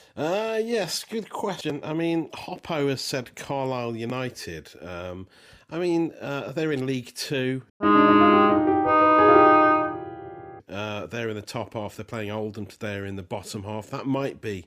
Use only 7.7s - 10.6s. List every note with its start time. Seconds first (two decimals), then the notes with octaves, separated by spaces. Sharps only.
7.82 G#3 D#4
7.95 D4
8.08 D#4
8.21 F4
8.33 G4
8.50 D#4
8.67 G4
8.84 D#4 B4
9.00 B4
9.18 G#4
9.28 F4
9.34 G4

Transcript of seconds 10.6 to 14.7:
Uh, they're in the top half. They're playing Oldham. They're in the bottom half. That might be